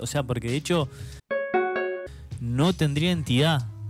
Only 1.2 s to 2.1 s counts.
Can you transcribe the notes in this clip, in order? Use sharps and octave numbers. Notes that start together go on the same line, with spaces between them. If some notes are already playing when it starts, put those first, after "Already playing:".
C#5
F#4
C#5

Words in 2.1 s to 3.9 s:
no tendría entidad.